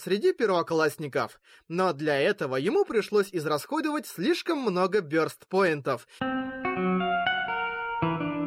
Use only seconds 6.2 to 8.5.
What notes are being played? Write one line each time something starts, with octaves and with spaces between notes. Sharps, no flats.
C4
F#4
F#3
F5
F#5
A#4
E3
D4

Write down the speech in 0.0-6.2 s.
среди первоклассников. Но для этого ему пришлось израсходовать слишком много бёрст-поинтов,